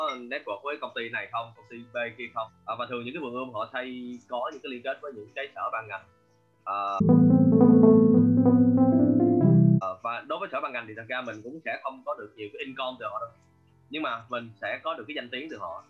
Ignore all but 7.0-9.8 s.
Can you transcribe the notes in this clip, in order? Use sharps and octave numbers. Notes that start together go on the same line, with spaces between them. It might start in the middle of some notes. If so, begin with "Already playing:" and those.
Already playing: A2 E3 G3 A3
B3
C4
A3
B3
A3
A3
A2 F3 B3
C4
B3
C4
E4
D4
F4
C3 E3 G3 E4